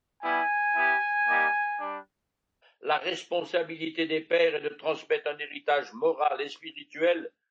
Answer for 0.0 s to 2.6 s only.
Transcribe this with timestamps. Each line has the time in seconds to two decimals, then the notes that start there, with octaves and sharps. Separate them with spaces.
0.22 G3 B3 E4 G#5
0.76 B3 E4 G4
1.28 G3 A#3 D#4 G4
1.80 G3 D4